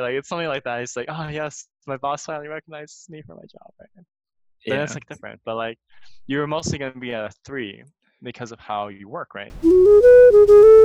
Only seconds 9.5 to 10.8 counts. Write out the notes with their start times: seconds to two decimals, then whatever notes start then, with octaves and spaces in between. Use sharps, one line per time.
9.63 E4
9.71 F#4
9.86 G#4
10.02 B4
10.32 G#4
10.48 G#4
10.63 A4